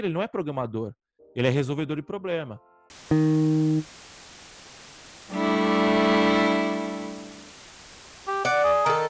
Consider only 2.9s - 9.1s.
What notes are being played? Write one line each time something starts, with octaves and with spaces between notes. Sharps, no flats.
D#3
G3 A3 D4 E4
G4
D5 F#5
G#4
D#3 A4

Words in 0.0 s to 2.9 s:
ele não é programador, ele é resolvedor de problema.